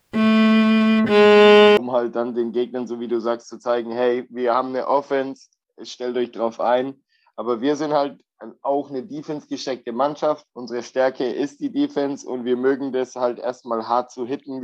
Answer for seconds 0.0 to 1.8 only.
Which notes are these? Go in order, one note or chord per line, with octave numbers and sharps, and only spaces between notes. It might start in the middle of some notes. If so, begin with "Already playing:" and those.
A3
G#3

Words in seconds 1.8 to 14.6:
um halt dann den Gegnern, so wie du sagst, zu zeigen, hey, wir haben eine Offense, stellt euch drauf ein aber wir sind halt auch eine defense-gesteckte Mannschaft. Unsere Stärke ist die Defense und wir mögen das halt erstmal hart zu hitten.